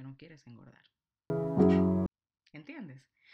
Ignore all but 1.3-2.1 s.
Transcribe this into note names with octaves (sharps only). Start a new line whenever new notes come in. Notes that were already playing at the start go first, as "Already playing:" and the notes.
Already playing: C#3 E3 E4
F#2 F#3 E4 G#4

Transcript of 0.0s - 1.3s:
no quieres engordar.